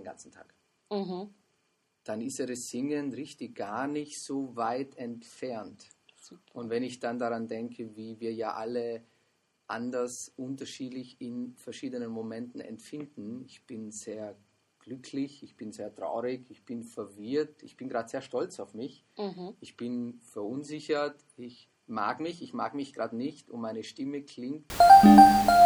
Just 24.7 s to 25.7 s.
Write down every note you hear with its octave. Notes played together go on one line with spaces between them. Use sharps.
F5
G5
G#3 D4
G5
F5